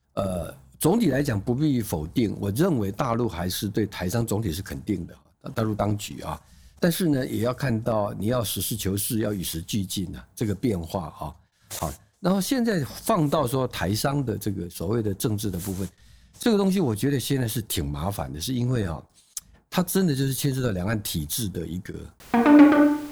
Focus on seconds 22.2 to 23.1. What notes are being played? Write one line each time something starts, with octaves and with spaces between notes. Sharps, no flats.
A#3
D4
C#4
D4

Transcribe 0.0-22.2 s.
呃。总体来讲不必否定，我认为大陆还是对台商总体是肯定的，大陆当局啊，但是呢，也要看到你要实事求是，要与时俱进啊，这个变化啊，好，然后现在放到说台商的这个所谓的政治的部分，这个东西我觉得现在是挺麻烦的，是因为啊，它真的就是牵涉到两岸体制的一个